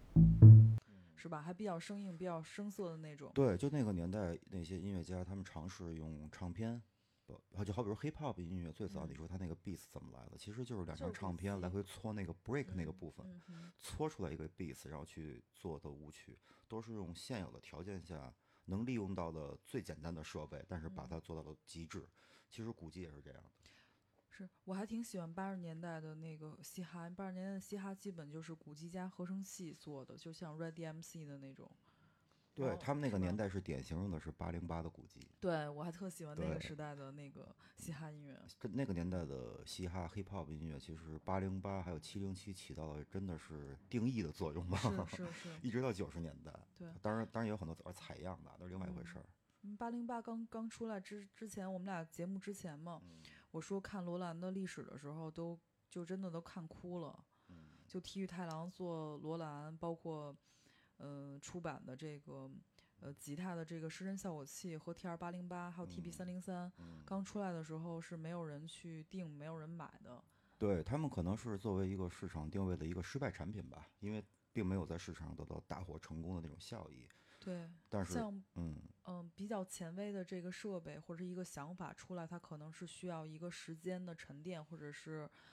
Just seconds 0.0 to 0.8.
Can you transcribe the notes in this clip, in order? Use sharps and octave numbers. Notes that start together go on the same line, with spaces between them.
A1
A2